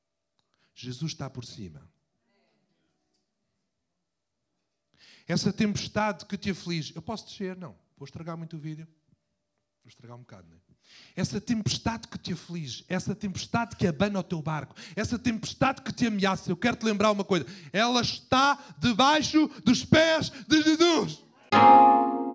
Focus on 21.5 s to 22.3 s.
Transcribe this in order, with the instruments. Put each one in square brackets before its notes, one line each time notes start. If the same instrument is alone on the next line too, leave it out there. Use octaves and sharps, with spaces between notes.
[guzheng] A#3 C4 C#4 F4 G#4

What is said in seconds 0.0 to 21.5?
Jesus está por cima. Essa tempestade que te aflige, eu posso descer? Não. Vou estragar muito o vídeo. Vou estragar um bocado, não é? Essa tempestade que te aflige, essa tempestade que abana o teu barco, essa tempestade que te ameaça, eu quero te lembrar uma coisa: ela está debaixo dos pés de Jesus.